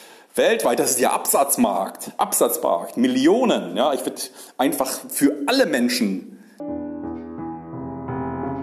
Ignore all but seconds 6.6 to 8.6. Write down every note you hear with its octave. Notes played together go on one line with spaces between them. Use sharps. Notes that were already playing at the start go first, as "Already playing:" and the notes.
Already playing: E3 D4
E2
E2
E3
F1
F1
C#3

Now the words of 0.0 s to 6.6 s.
Weltweit, das ist ja Absatzmarkt, Absatzmarkt, Millionen. Ja, ich würde einfach für alle Menschen